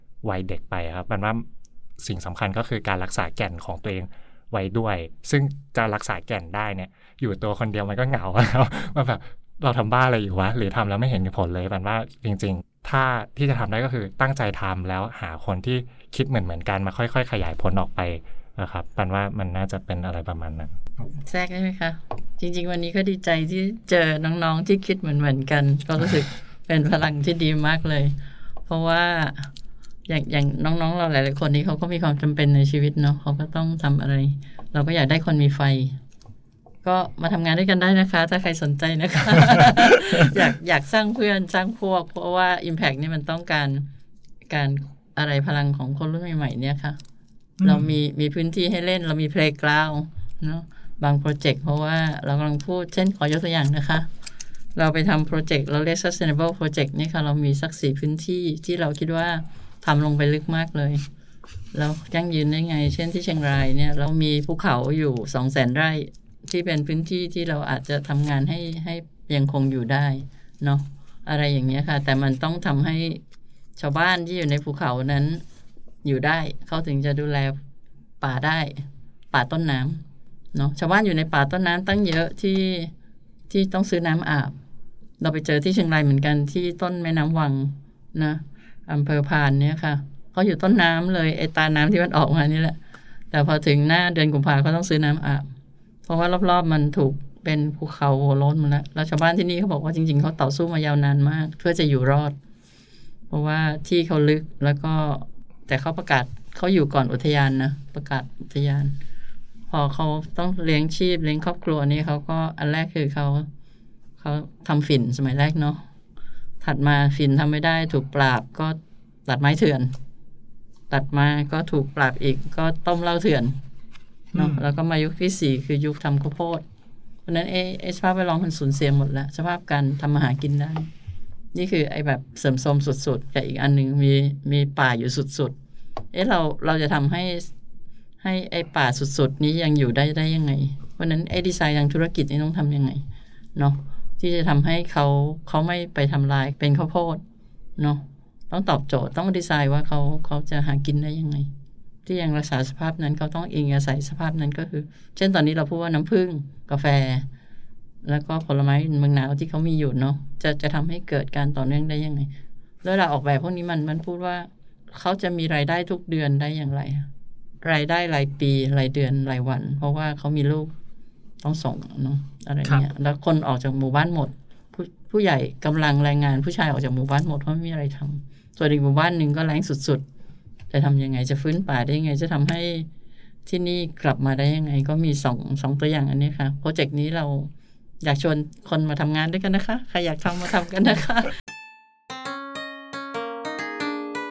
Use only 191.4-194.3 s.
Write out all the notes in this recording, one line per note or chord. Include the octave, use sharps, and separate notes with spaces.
A5
C4
C#4
D#5
C#4
A#3
D#4
G#4
D4
B4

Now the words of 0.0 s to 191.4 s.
วัยเด็กไปครับมันว่าสิ่งสำคัญก็คือการรักษาแก่นของตัวเองไว้ด้วยซึ่งจะรักษาแก่นได้เนี่ย อยู่ตัวคนเดียวมันก็เหงาแล้วว่าแบบเราทำบ้าอะไรอยู่วะหรือทำแล้วไม่เห็นผลเลยมันว่าจริง ๆ ถ้าที่จะทำได้ก็คือตั้งใจทำแล้วหาคนที่คิดเหมือนเหมือนกันมาค่อยๆ ขยายผลออกไปนะครับปันว่ามันน่าจะเป็นอะไรประมาณนั้นแทรกได้ไหมคะจริง ๆ วันนี้ก็ดีใจที่เจอน้องๆที่คิดเหมือนเหมือนกัน ก็รู้สึกเป็นพลังที่ดีมากเลยเพราะว่าอย่างอย่างน้องๆ เราหลาย ๆ คนนี้เขาก็มีความจำเป็นในชีวิตเนาะเขาก็ต้องทำอะไรเราก็อยากได้คนมีไฟก็มาทำงานด้วยกันได้นะคะ ถ้าใครสนใจนะคะ อยากอยากสร้างเพื่อนสร้างพวก เพราะว่า Impact นี่มันต้องการ การอะไรพลังของคนรุ่นใหม่ ๆ เนี่ยค่ะเรามีมีพื้นที่ให้เล่น เรามีเพลงกราวเนาะบางโปรเจกต์เพราะว่าเรากำลังพูดเช่นขอยกตัวอย่างนะคะ เราไปทำโปรเจกต์เราเรียก sustainable project นี่ค่ะ เรามีสักสี่พื้นที่ที่เราคิดว่า ทำลงไปลึกมากเลยแล้วยั่งยืนได้ไง เช่นที่เชียงรายเนี่ย เรามีภูเขาอยู่สองแสนไร่ที่เป็นพื้นที่ที่เราอาจจะทำงานให้ให้ยังคงอยู่ได้เนาะอะไรอย่างเงี้ยค่ะ แต่มันต้องทำให้ชาวบ้านที่อยู่ในภูเขานั้นอยู่ได้เขาถึงจะดูแลป่าได้ป่าต้นน้ำเนาะชาวบ้านอยู่ในป่าต้นน้ำตั้งเยอะที่ที่ต้องซื้อน้ำอาบเราไปเจอที่เชียงรายเหมือนกันที่ต้นแม่น้ำวังนะอำเภอพานเนี่ยค่ะเขาอยู่ต้นน้ำเลยไอ้ตาน้ำที่มันออกมานี่แหละแต่พอถึงหน้าเดือนกุมภาเขาต้องซื้อน้ำอาบเพราะว่ารอบๆมันถูกเป็นภูเขาโล้นมาแล้วแล้วชาวบ้านที่นี่เขาบอกว่าจริง ๆเขาต่อสู้มายาวนานมาก เพื่อจะอยู่รอดเพราะว่าที่เขาลึกแล้วก็แต่เขาประกาศเขาอยู่ก่อนอุทยานนะประกาศอุทยานพอเขาต้องเลี้ยงชีพเลี้ยงครอบครัวนี่เขาก็อันแรกคือเขาเขาทำฝิ่นสมัยแรกเนาะถัดมาฝิ่นทำไม่ได้ถูกปราบก็ตัดไม้เถื่อนตัดมาก็ถูกปราบอีกก็ต้มเหล้าเถื่อนเนาะแล้วก็มายุคที่สี่คือยุคทำข้าวโพดเพราะนั้นเอสภาพไปลองมันสูญเสียหมดแล้วสภาพการทำมาหากินได้นี่คือไอ้แบบเสริมโทรมสุดๆกับอีกอันหนึ่งมีมีป่าอยู่สุดๆเอ๊ะเราเราจะทำให้ให้ไอ้ป่าสุดๆ นี้ยังอยู่ได้ได้ยังไงเพราะนั้นไอ้ดีไซน์ทางธุรกิจนี่ต้องทำยังไงเนาะที่จะทำให้เขาเขาไม่ไปทำลายเป็นข้าวโพดเนาะต้องตอบโจทย์ต้องดีไซน์ว่าเขาเขาจะหากินได้ยังไงที่ยังรักษาสภาพนั้นเขาต้องอิงอาศัยสภาพนั้นก็คือเช่นตอนนี้เราพูดว่าน้ำผึ้งกาแฟแล้วก็ผลไม้เมืองหนาวที่เขามีอยู่เนาะจะจะทำให้เกิดการต่อเนื่องได้ยังไงแล้วเราออกแบบพวกนี้มันมันพูดว่าเขาจะมีรายได้ทุกเดือนได้อย่างไรรายได้รายปีรายเดือนรายวัน เพราะว่าเขามีลูกต้องส่งเนาะ อะไรเงี้ยแล้วคนออกจากหมู่บ้านหมดผู้ผู้ใหญ่กำลังแรงงานผู้ชายออกจากหมู่บ้านหมดเพราะไม่มีอะไรทำส่วนอีกหมู่บ้านหนึ่งก็แรงสุดๆ จะทำยังไงจะฟื้นป่าได้ยังไง จะทำให้ที่นี่กลับมาได้ยังไง ก็มีสองสองตัวอย่างอันนี้ค่ะโปรเจกต์นี้เราอยากชวนคนมาทำงานด้วยกันนะคะใครอยากทำมาทำกันนะคะ